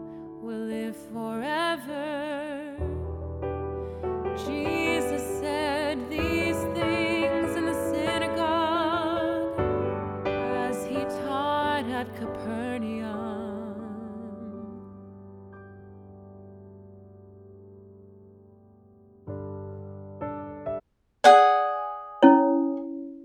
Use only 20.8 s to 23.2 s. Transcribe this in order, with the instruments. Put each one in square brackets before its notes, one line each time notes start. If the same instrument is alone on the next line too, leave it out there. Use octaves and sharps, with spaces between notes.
[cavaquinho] G#4 F#5 G#5 [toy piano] D5
[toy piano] C#4 E4 C#5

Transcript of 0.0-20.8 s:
will live forever. Jesus